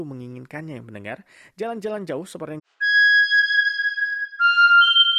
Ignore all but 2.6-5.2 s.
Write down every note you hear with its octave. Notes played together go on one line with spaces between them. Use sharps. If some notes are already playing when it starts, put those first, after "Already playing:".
G#6
F6
G7